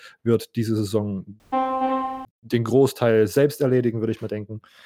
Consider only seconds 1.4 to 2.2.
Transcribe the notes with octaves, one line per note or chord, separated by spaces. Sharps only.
C4
C4